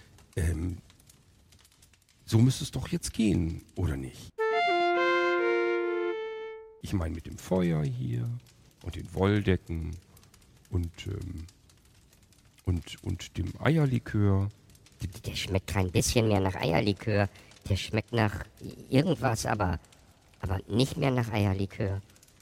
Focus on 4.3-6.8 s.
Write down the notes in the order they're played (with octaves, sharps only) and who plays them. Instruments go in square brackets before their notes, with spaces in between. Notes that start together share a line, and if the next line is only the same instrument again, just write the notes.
[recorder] A4
[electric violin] F5
[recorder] G4
F4
[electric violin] C5
A#4
A4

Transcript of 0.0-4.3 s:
ähm, so müsste es doch jetzt gehen, oder nicht?